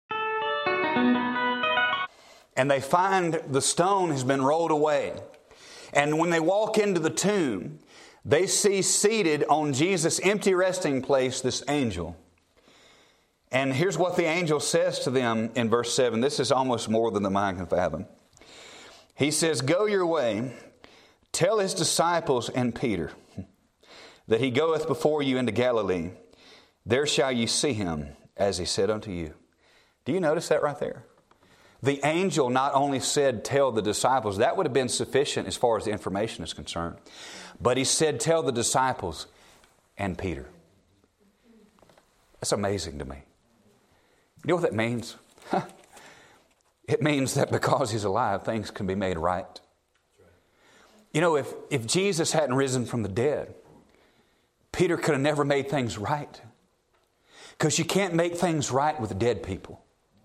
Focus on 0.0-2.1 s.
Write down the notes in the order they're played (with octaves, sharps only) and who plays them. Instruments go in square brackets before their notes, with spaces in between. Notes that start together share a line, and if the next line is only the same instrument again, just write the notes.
[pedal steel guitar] A4
D5
F#4
D#4
B3
B3
B4
D#5
F#5
C#6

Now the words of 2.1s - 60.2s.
And they find the stone has been rolled away. And when they walk into the tomb, they see seated on Jesus' empty resting place this angel. And here's what the angel says to them in verse 7. This is almost more than the mind can fathom. He says, Go your way, tell his disciples and Peter that he goeth before you into Galilee. There shall you see him, as he said unto you. Do you notice that right there? The angel not only said, Tell the disciples, that would have been sufficient as far as the information is concerned, but he said, Tell the disciples and Peter. That's amazing to me. You know what that means? it means that because he's alive, things can be made right. You know, if, if Jesus hadn't risen from the dead, Peter could have never made things right. Because you can't make things right with dead people.